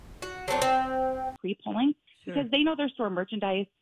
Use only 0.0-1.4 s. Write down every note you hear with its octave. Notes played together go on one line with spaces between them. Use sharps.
F#4
F#3 A3 C4 D4
C4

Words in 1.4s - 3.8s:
pre-pulling Sure. because they know their store merchandise.